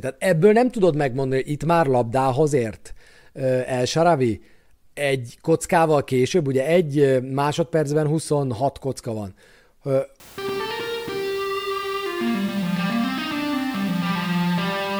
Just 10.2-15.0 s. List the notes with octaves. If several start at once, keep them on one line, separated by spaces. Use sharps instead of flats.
G4
G4
A4
A#4
A#4
G4
F4
A#3
G3
G3
F3
G3
A#3
C4
D#4
D4
C4
G3
F3
G3
F3
G3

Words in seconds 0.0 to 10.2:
Tehát ebből nem tudod megmondani, hogy itt már labdához ért El Saravi. Egy kockával később, ugye egy másodpercben 26 kocka van.